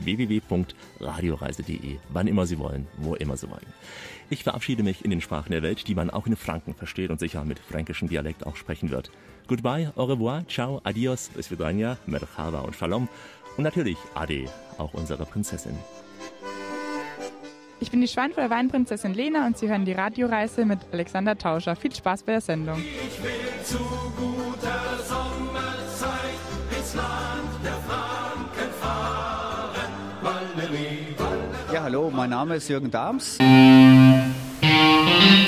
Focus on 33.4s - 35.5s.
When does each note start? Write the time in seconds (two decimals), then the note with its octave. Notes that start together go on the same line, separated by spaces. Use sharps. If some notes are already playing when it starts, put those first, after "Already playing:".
Already playing: C3
34.63 D#3
35.07 F3
35.20 G3